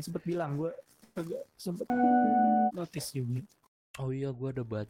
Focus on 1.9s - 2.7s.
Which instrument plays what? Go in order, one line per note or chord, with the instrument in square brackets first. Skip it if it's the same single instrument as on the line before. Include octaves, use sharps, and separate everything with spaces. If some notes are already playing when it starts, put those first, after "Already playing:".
Already playing: [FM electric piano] B3 F#5
D4
A3
D4